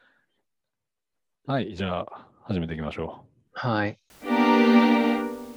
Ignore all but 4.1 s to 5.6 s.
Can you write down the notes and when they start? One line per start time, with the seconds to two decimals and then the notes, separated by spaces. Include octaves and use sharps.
4.24 A#3 B3 D4 G4 A#4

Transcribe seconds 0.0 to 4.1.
はい、じゃあ、始めていきましょはい。